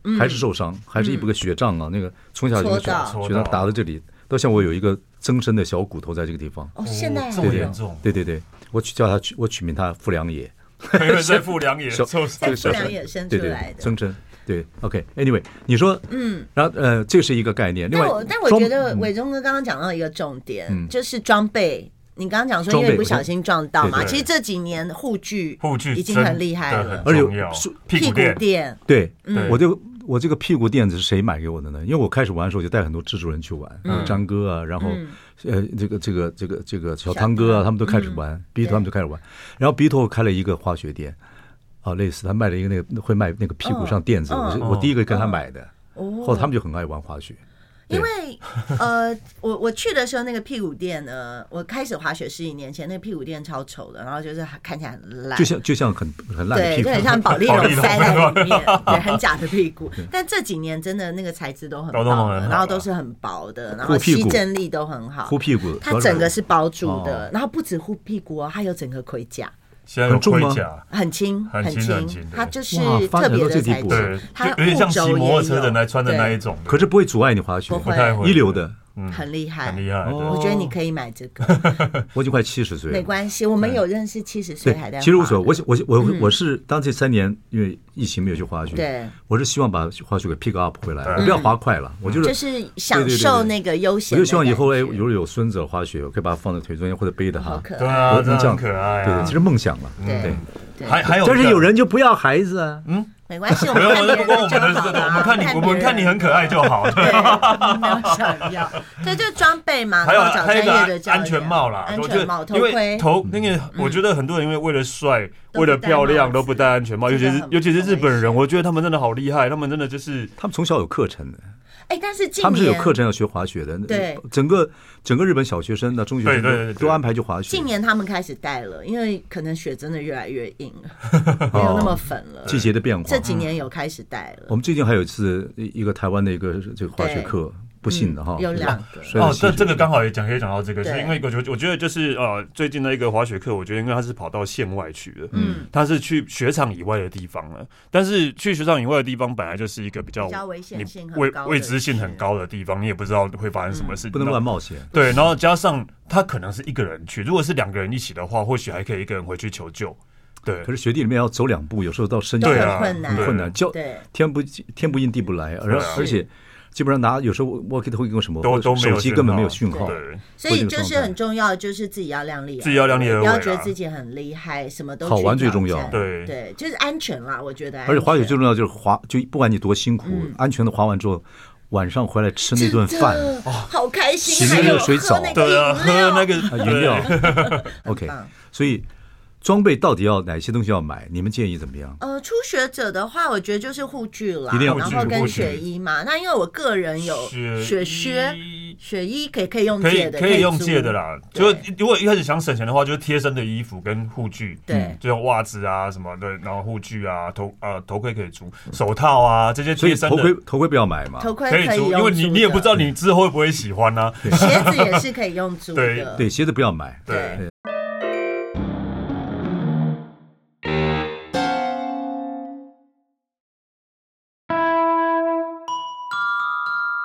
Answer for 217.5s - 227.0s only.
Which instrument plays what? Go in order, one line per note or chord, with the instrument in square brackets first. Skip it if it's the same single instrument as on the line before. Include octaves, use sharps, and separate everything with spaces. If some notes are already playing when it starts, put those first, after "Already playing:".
[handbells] A3 D5 D#5
F4 G4 A#4 C5 E5
D7
[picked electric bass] E1 C2 G2 D3
F#1 C#4
F1 G#2
F3 F#3 G#3 C#4
D3 D#3 A#3
[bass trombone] D#2 [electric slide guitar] G4 A#4
[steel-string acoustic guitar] B3 C#4 C5 F5 F#5 A5
[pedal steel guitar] E4
[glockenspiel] B5
D6 F6
D#6
F6